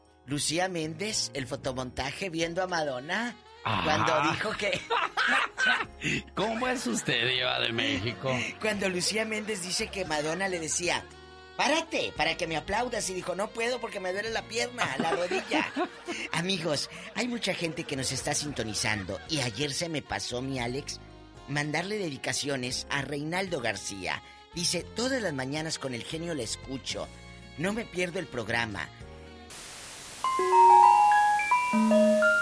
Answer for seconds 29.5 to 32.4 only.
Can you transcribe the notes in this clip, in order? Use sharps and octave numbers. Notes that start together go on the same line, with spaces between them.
C6
F#4
A#5
G#5
B5
G#5
G#6
D7
B5
A3
D#5
F6